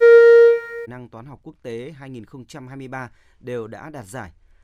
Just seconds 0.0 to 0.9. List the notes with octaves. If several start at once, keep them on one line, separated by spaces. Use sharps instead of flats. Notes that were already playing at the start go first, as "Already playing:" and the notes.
Already playing: A#4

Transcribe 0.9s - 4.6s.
năng toán học quốc tế 2023 đều đã đạt giải.